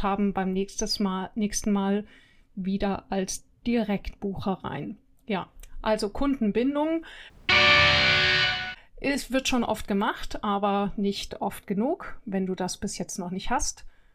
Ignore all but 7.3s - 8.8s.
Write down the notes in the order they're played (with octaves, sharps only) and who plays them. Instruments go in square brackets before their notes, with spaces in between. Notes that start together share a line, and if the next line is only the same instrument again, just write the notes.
[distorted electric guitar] F#4 D5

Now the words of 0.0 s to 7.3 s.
haben, beim nächstes Mal, nächsten Mal wieder als Direktbucher rein. Ja, also Kundenbindung